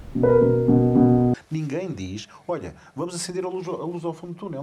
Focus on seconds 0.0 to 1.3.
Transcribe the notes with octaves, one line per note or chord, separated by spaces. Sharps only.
B2
B4
A#4
B2
B2
B2